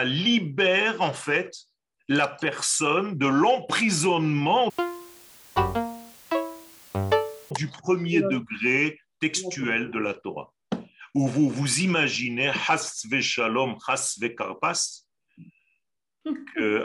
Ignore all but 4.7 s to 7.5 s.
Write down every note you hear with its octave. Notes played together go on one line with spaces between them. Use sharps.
F4
G1 F#2 F#4 G4 B5 E7
A#3
E4 C#5
G2
A4 D5 A5